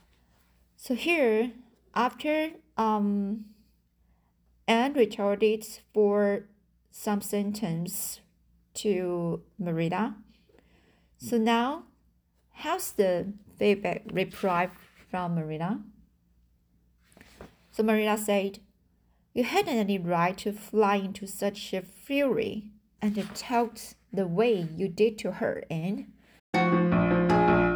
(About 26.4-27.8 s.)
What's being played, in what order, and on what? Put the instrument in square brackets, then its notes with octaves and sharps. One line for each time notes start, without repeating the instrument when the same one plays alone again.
[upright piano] F3 [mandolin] F#4
[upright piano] F3
A#1
F3
[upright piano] A#1 [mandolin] G#4
[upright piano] A#1